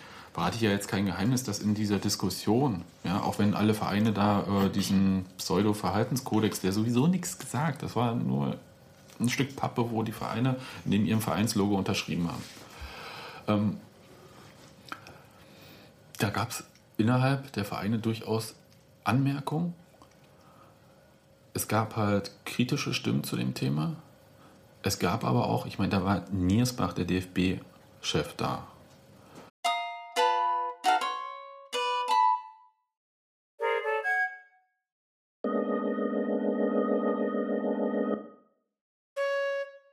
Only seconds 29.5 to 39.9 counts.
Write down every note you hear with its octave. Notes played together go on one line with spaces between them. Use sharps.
F5 A#5 D#6
F4 B4 A5 B5
D#4 F#4 A4 F5
C#5 C6
B4 D5
A5 B5
G#4 A#4 C5 D5
A4 C#5 D5
F#5 G#6
G#3 A#3 B3 C#4 D4 D#5
C#5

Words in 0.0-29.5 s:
verrate ich ja jetzt kein Geheimnis, dass in dieser Diskussion, ja, auch wenn alle Vereine da äh, diesen Pseudo-Verhaltenskodex, der sowieso nichts gesagt, das war nur ein Stück Pappe, wo die Vereine neben ihrem Vereinslogo unterschrieben haben. Ähm, da gab es innerhalb der Vereine durchaus Anmerkungen. Es gab halt kritische Stimmen zu dem Thema. Es gab aber auch, ich meine, da war Niersbach, der DFB-Chef, da.